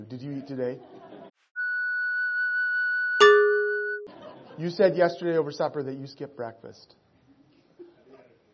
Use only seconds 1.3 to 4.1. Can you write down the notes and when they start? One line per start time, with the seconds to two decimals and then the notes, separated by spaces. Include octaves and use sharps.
1.56 F#6
3.21 G#4 D6 A6